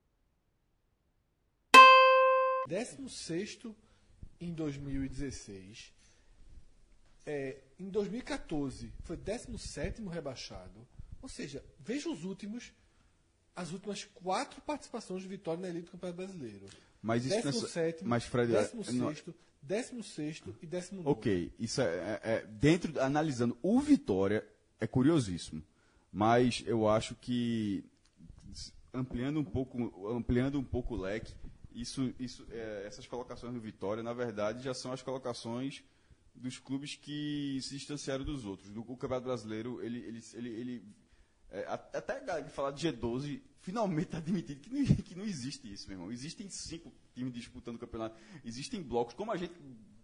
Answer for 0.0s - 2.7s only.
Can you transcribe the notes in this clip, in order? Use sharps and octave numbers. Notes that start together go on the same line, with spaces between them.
C5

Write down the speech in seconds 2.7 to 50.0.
16 em 2016. É, em 2014 foi 17 rebaixado. Ou seja, veja os últimos as últimas quatro participações de Vitória na elite do Campeonato Brasileiro. Mas isso nessa- 17, mas, Fred, é- 16, 16 e 19. Ok, isso é, é- é- dentro analisando o Vitória é curiosíssimo, mas eu acho que ampliando um pouco, ampliando um pouco o leque, isso, isso, é, essas colocações do Vitória, na verdade, já são as colocações dos clubes que se distanciaram dos outros. Do, o Campeonato Brasileiro, ele, ele, ele, ele é, até a galera que fala de G12 finalmente está admitindo que não, que não existe isso, meu irmão. Existem cinco times disputando o campeonato, existem blocos, como a gente